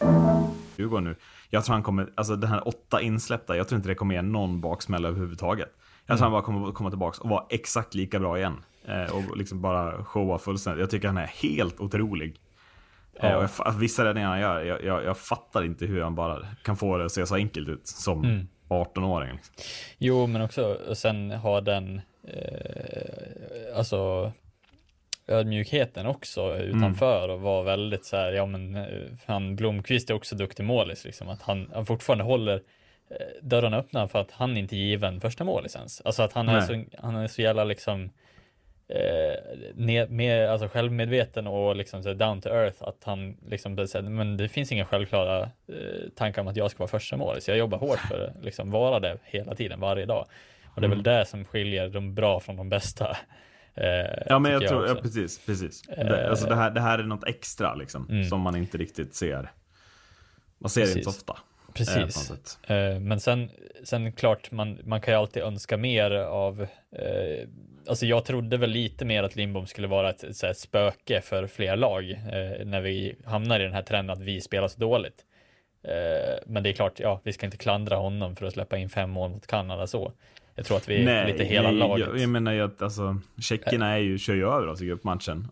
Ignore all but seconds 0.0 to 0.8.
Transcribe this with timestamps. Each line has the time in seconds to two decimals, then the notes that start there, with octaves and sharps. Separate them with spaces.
0.01 E2 E3 A3 D5
0.24 E5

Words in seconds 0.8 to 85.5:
Djurgården nu. Jag tror han kommer, alltså den här åtta insläppta, jag tror inte det kommer ge någon baksmälla överhuvudtaget. Jag tror han bara kommer komma tillbaka och vara exakt lika bra igen. Eh, och liksom bara showa fullständigt. Jag tycker han är helt otrolig. Eh, och jag, fa- vissa räddningar han gör, jag, jag, jag fattar inte hur han bara kan få det att se så enkelt ut som 18-åring. Liksom. Jo, men också och sen ha den, eh, alltså ödmjukheten också utanför och vara väldigt så här, ja men eh, han Blomqvist är också duktig målis liksom, att han, han fortfarande håller eh, dörrarna öppna för att han inte är given första målisens. Alltså att han är, så, han är så jävla liksom eh, ne- mer alltså självmedveten och liksom så down to earth att han liksom men det finns inga självklara eh, tankar om att jag ska vara första målis. Jag jobbar hårt för att liksom vara det hela tiden, varje dag. Och det är väl det som skiljer de bra från de bästa. Eh, Ja men jag tycker tror, ja, precis, precis. Det, alltså det här, det här är något extra liksom, Mm. som man inte riktigt ser. Man ser det inte så Precis. ofta. eh, Precis. Eh, men sen, sen klart, man, man kan ju alltid önska mer av, eh, alltså jag trodde väl lite mer att Lindbom skulle vara ett, ett här spöke för fler lag eh, när vi hamnar i den här trenden att vi spelar så dåligt. Eh, men det är klart, ja, vi ska inte klandra honom för att släppa in fem mål mot Kanada så. Jag tror att vi är lite hela nej, laget. Jag, jag menar ju att alltså, tjeckerna är ju, kör ju över oss i gruppmatchen